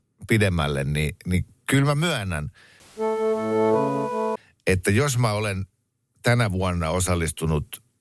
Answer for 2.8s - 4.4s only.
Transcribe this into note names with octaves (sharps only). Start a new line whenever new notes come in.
A3 A4
A3
A2 A4
A3
C#3 B4
A3
A3